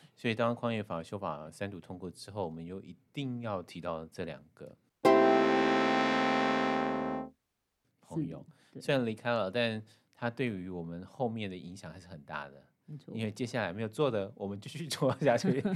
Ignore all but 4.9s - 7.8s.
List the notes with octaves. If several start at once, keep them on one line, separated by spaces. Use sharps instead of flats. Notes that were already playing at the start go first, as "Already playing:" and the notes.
D#2 A3 C4 E4 G4 C5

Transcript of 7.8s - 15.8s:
朋友，虽然离开了，但他对于我们后面的影响还是很大的。因为接下来没有做的，我们继续做下去，